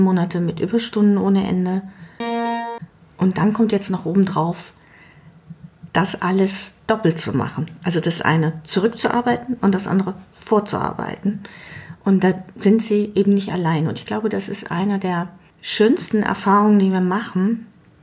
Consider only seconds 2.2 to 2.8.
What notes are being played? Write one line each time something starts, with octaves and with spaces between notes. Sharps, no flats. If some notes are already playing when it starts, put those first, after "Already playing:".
Already playing: A#3 A#4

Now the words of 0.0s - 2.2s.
Monate mit Überstunden ohne Ende.